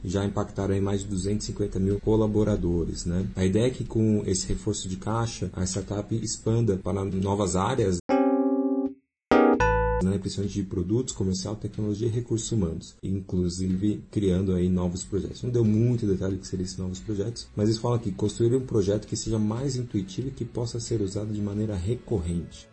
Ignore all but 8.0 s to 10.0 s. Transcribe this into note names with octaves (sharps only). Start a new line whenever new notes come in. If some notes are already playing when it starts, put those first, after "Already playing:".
C4 C#4 G4
B3 C#4 D#4 G4 G#4 A#4
A1 B4 A5